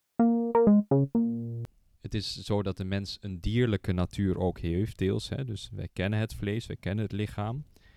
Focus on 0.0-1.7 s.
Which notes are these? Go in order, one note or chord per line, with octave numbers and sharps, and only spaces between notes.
A#3
A#3
G#3
C#3
A#2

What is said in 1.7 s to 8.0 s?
het is zo dat de mens een dierlijke natuur ook heeft, deels. Hè? Dus wij kennen het vlees, wij kennen het lichaam.